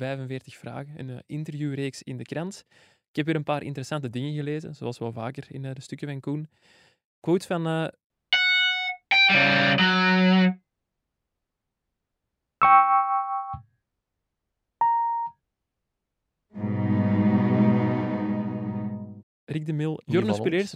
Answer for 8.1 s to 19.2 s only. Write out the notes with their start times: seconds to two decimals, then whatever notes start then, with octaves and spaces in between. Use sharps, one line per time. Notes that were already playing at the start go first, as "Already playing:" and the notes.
8.33 F#5
9.12 G5
9.30 C#3 G3
9.79 F#3
12.62 G5 C#6 E6
14.81 A#5
16.57 G#2 B2 G3 G#3 B3 D#4